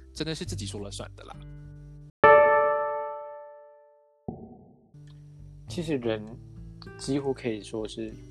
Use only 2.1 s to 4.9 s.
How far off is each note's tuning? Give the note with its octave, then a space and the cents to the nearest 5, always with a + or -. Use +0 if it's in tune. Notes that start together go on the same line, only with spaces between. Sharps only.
A4 +0 D5 +0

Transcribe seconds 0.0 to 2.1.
真的是自己说了算的啦。